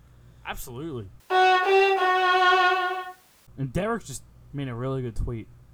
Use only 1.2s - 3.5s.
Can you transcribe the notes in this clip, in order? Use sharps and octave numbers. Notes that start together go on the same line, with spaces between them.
F#4
G4
F#4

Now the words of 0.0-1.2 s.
Absolutely.